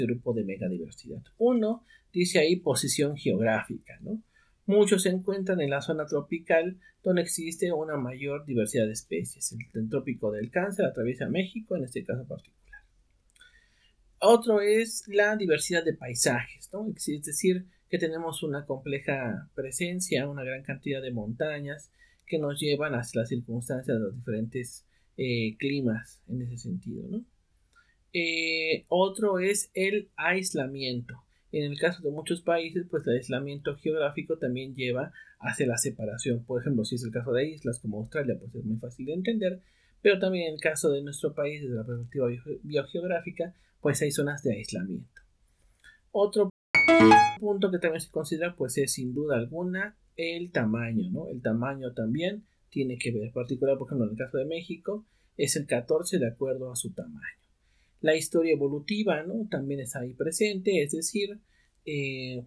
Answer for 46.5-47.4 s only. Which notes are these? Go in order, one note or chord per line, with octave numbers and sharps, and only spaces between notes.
C#7
E4
A2
G#5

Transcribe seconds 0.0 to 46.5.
grupo de megadiversidad. Uno, dice ahí posición geográfica, ¿no? Muchos se encuentran en la zona tropical donde existe una mayor diversidad de especies. El trópico del cáncer atraviesa México en este caso particular. Otro es la diversidad de paisajes, ¿no? es decir, que tenemos una compleja presencia, una gran cantidad de montañas que nos llevan hacia las circunstancias de los diferentes eh, climas en ese sentido. ¿no? Eh, otro es el aislamiento. En el caso de muchos países, pues el aislamiento geográfico también lleva hacia la separación. Por ejemplo, si es el caso de islas como Australia, pues es muy fácil de entender, pero también en el caso de nuestro país, desde la perspectiva biogeográfica, pues hay zonas de aislamiento. Otro